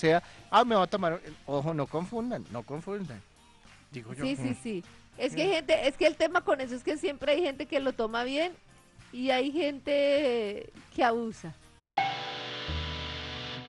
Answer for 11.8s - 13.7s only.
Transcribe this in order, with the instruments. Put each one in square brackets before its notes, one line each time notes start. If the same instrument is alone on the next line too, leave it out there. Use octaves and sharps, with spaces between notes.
[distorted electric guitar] B2 D3 [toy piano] G5
[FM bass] D#2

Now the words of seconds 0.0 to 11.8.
sea. Ah, me va a tomar. Ojo, no confundan, no confundan. Digo yo. Sí, sí, sí. Es que hay gente, es que el tema con eso es que siempre hay gente que lo toma bien y hay gente que abusa.